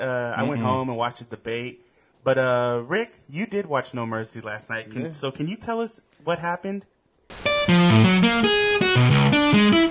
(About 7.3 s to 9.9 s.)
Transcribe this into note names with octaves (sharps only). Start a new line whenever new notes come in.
D5
F3
A2
F#3
A#3
G#4
F#4
B2
C#2
D4
G#3
E4